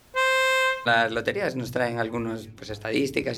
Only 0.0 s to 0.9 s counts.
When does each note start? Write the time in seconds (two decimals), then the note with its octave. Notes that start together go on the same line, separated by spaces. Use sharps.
0.16 C5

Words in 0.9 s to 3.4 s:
las loterías nos traen algunos pues, estadísticas